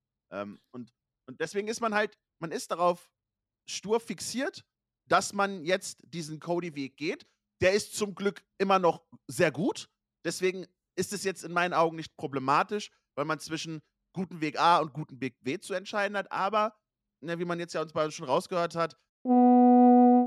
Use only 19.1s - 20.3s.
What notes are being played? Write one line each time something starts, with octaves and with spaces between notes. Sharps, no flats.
B3